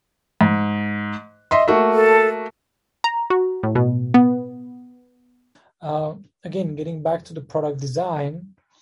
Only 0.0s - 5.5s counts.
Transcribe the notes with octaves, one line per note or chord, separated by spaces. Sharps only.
G#2
D#5 E5 C6
A3 A#3 F#4
A4
A#5
F#4
A2
B2
B3